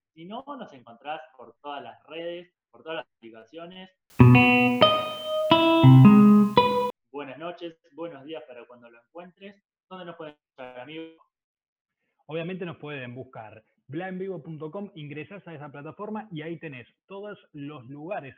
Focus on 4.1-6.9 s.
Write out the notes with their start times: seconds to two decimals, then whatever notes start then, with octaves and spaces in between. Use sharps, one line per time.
4.20 B2
4.35 B3
4.82 D#5
5.51 E4
5.83 C3
6.05 G#3
6.57 B4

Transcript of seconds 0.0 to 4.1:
Si no, nos encontrás por todas las redes, por todas las aplicaciones.